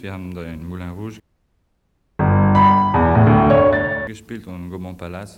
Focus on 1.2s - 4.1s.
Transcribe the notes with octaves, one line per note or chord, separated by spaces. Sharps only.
G1
B5
E2
A2
D2
C#5
A6